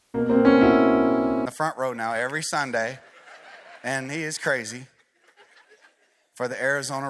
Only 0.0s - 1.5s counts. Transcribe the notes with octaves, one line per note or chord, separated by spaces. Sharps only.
B2 A#3
A#3 C4
B2
B3 C#4
B2
E4 F#4